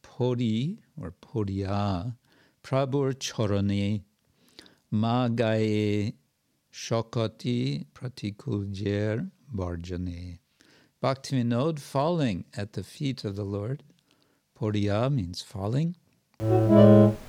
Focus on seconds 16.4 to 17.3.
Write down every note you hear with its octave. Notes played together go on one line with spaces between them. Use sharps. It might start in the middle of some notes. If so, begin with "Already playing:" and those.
Already playing: A2
F#4
A2 G#3 E4
D5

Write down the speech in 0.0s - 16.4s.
Podi or Podiya Prabhur Chorani Magaye Shokati Pratikuljer Barjane. Bhakti Vinod falling at the feet of the Lord. Podiya means falling,